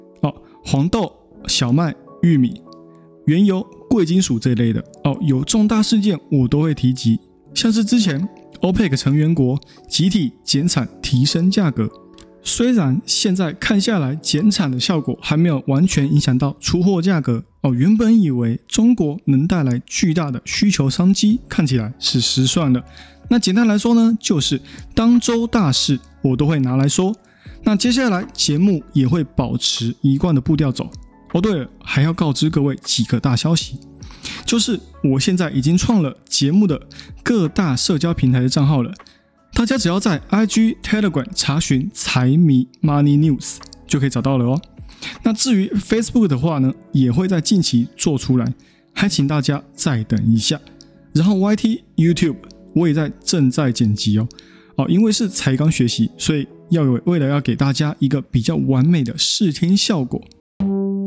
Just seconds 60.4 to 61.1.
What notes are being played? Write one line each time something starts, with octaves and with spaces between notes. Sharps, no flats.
G3